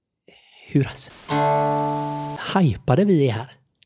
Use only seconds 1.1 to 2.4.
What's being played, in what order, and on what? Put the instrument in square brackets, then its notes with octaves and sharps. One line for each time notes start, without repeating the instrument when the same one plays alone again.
[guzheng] D3 A3 C6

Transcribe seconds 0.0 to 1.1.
hur